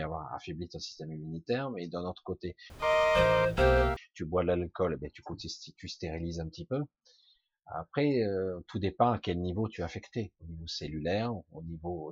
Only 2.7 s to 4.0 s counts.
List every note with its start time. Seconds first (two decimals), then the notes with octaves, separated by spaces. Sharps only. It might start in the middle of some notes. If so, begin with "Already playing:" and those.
2.82 A#4 D#5 C6 D6
3.15 A1 D#3 C5
3.58 B1 A#3 G4 C5 E5 F5